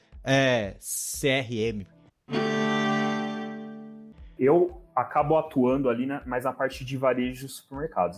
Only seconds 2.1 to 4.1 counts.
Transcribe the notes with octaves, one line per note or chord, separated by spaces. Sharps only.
D3 A3 G4